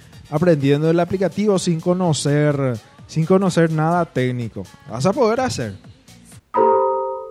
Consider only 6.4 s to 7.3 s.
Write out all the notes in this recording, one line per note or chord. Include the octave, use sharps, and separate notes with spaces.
G4 A4 C5 A#5 B5 D#6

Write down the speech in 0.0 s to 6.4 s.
aprendiendo el aplicativo sin conocer sin conocer nada técnico. Vas a poder hacer.